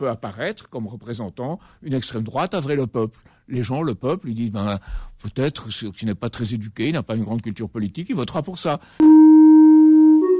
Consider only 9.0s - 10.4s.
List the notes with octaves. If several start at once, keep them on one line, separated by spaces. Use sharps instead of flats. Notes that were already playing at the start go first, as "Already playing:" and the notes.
Already playing: D#4
F#4